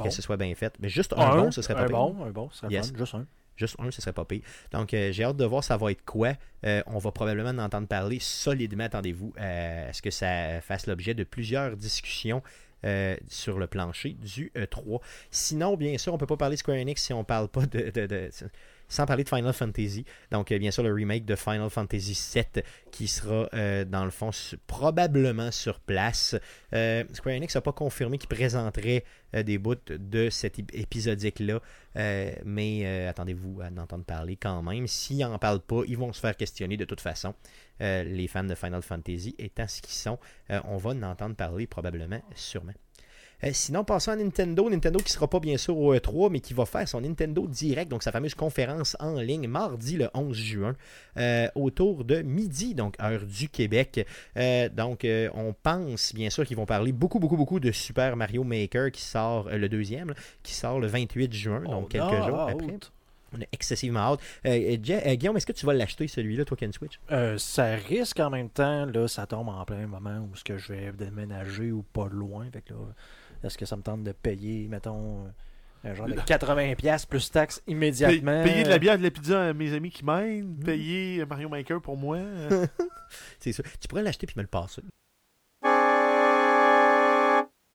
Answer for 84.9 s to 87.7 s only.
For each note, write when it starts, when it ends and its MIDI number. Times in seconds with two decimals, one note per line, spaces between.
85.64 87.39 60
85.64 87.39 62
85.64 87.39 68
85.64 87.39 74
85.64 87.39 80
85.64 87.39 85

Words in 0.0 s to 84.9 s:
Que ce soit bien fait. Mais juste un, Un, bon, ce serait pas un pire. bon, un bon, ce serait Yes. juste un. Juste un, ce serait pas pire. Donc, euh, j'ai hâte de voir ça va être quoi. Euh, on va probablement en entendre parler solidement, attendez-vous, euh, à ce que ça fasse l'objet de plusieurs discussions euh, sur le plancher du E3. Sinon, bien sûr, on peut pas parler de Square Enix si on parle pas de- sans parler de Final Fantasy. Donc, euh, bien sûr, le remake de Final Fantasy VII qui sera, euh, dans le fond, probablement sur place. Euh, Square Enix n'a pas confirmé qu'il présenterait euh, des bouts de cet ép- épisodique-là, euh, mais attendez-vous à en entendre parler quand même. S'ils n'en parlent pas, ils vont se faire questionner de toute façon. Les fans de Final Fantasy étant ce qu'ils sont, on va en entendre parler probablement, sûrement. Euh, sinon, passons à Nintendo. Nintendo qui sera pas bien sûr au E3, mais qui va faire son Nintendo Direct, donc sa fameuse conférence en ligne, mardi le 11 juin, euh, autour de midi, donc heure du Québec. Euh, donc, euh, on pense bien sûr qu'ils vont parler beaucoup, beaucoup, beaucoup de Super Mario Maker qui sort, euh, le deuxième, là, qui sort le 28 juin, donc On quelques jours hâte. après. On a excessivement hâte. Euh, euh, Guillaume, est-ce que tu vas l'acheter celui-là, Token Switch Euh, ça risque en même temps, là, ça tombe en plein moment où est-ce que je vais déménager ou pas loin. Fait que là, est-ce que ça me tente de payer, mettons, un genre de 80$ plus taxes immédiatement? payer de la bière, de la pizza à mes amis qui m'aident, payer Mario Maker pour moi. euh, C'est ça. Tu pourrais l'acheter puis me le passer.